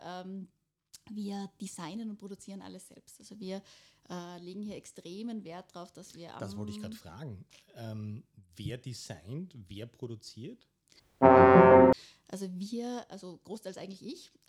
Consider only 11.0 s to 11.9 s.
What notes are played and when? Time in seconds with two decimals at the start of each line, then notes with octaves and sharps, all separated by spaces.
11.22 F#2 C3
11.38 F#2
11.55 F#3
11.71 C4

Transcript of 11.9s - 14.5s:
Also wir, also großteils eigentlich ich, mhm.